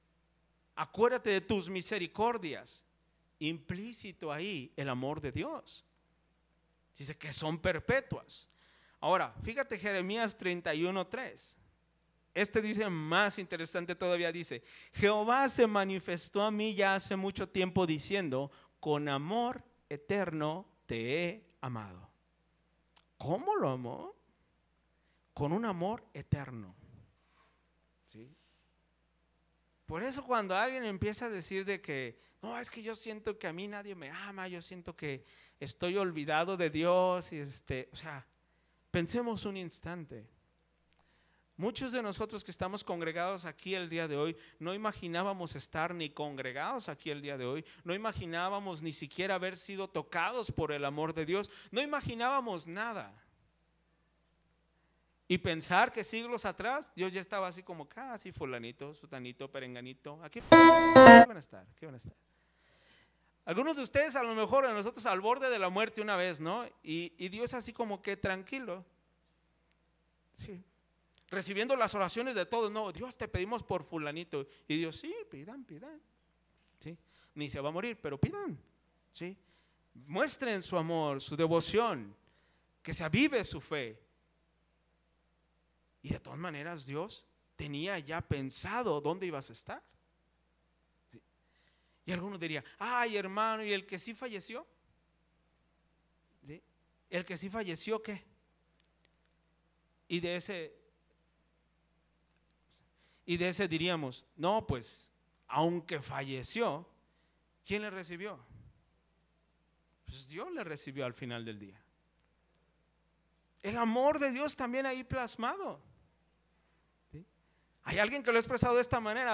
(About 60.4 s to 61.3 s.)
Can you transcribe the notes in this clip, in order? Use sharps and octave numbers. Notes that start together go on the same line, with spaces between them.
E4
C4
A#3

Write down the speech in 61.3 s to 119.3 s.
van a estar, aquí van a estar. Algunos de ustedes a lo mejor a nosotros al borde de la muerte una vez, ¿no? Y, Dios así como que tranquilo. Sí. Recibiendo las oraciones de todos, no, Dios te pedimos por fulanito. Y Dios, sí, pidan, pidan. Sí. Ni se va a morir, pero pidan. Sí. Muestren su amor, su devoción, que se avive su fe. Y de todas maneras Dios tenía ya pensado dónde ibas a estar. Y alguno diría, ay hermano, ¿y el que sí falleció? ¿El que sí falleció qué? Y de ese, y de ese diríamos, no, pues, aunque falleció, ¿quién le recibió? Pues Dios le recibió al final del día. El amor de Dios también ahí plasmado. Hay alguien que lo ha expresado de esta manera.